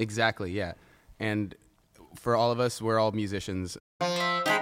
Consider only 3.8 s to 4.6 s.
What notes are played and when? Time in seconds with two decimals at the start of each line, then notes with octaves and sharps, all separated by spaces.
4.01 F3
4.16 C5 E5
4.46 G#3 D#4 G4 G#5 B5